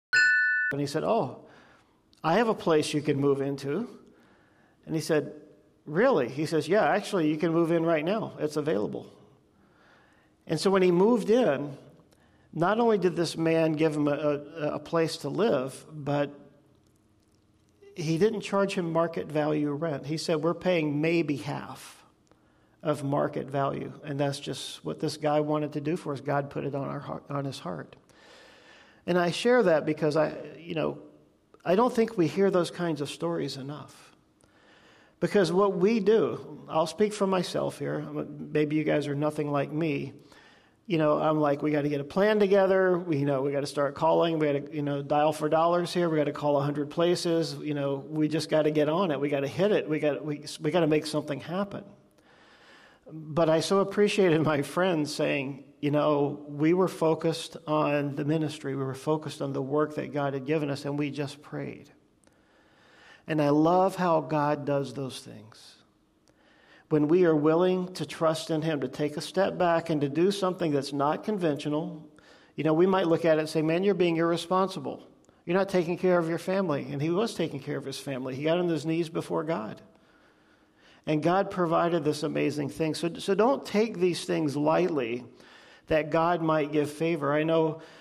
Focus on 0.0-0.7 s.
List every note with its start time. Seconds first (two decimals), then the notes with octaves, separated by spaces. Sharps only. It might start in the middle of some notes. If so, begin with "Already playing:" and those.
0.13 F#6 A6 E7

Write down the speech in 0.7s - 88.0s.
and he said, "Oh, I have a place you can move into. And he said, Really? He says, Yeah, actually, you can move in right now. It's available. And so when he moved in, not only did this man give him a, a, a place to live, but he didn't charge him market value rent. He said, We're paying maybe half of market value. And that's just what this guy wanted to do for us. God put it on, our heart, on his heart. And I share that because I, you know, I don't think we hear those kinds of stories enough. Because what we do, I'll speak for myself here. Maybe you guys are nothing like me you know, I'm like, we got to get a plan together. We, you know, we got to start calling. We got to, you know, dial for dollars here. We got to call a hundred places. You know, we just got to get on it. We got to hit it. We got, we, we got to make something happen. But I so appreciated my friends saying, you know, we were focused on the ministry. We were focused on the work that God had given us, and we just prayed. And I love how God does those things when we are willing to trust in Him, to take a step back and to do something that's not conventional, you know, we might look at it and say, man, you're being irresponsible. You're not taking care of your family. And he was taking care of his family. He got on his knees before God. And God provided this amazing thing. So, so don't take these things lightly that God might give favor. I know